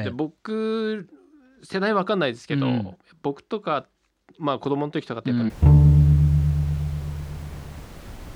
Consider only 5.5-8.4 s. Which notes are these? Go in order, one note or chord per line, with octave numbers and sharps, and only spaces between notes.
D#2 D3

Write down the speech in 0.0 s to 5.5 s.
で僕世代わかんないですけど、うん。僕とかまあ子供の時とかってやっぱうん。